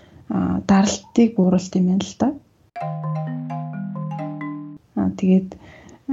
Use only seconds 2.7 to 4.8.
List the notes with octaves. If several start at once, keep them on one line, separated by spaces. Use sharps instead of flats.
F5
D#3 D#5 G5
D#3
D#5 G5
B3
D#3 F5 G#5
G3
D#3
G#5
D4 D#5 G5
D4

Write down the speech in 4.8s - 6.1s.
Тэгээд